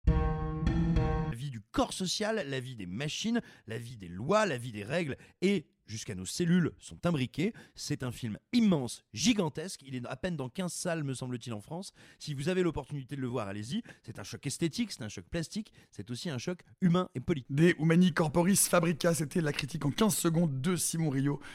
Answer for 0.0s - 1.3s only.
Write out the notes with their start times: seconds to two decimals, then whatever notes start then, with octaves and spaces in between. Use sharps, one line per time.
0.07 D#3
0.67 E3
0.96 D#3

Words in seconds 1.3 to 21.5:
vie du corps social, la vie des machines, la vie des lois, la vie des règles et jusqu'à nos cellules sont imbriquées. C'est un film immense, gigantesque. Il est à peine dans 15 salles, me semble-t-il, en France. Si vous avez l'opportunité de le voir, allez-y. C'est un choc esthétique, c'est un choc plastique, c'est aussi un choc humain et politique. Des Humani Corporis Fabrica, c'était la critique en 15 secondes de Simon Rio,